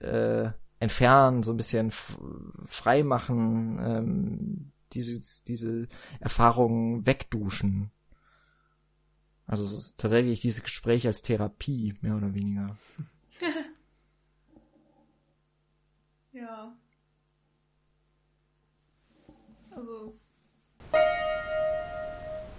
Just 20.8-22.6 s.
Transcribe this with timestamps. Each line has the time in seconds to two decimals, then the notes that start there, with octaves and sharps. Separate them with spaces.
20.94 D#5 F5 C#7